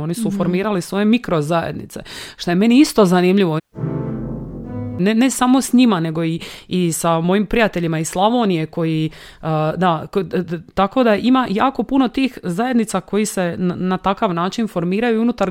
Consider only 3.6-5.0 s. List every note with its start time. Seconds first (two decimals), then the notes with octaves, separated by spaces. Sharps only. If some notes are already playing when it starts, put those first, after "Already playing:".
3.76 C#2 C3 D#3 E3 A3
4.13 F#1
4.64 G#2 B3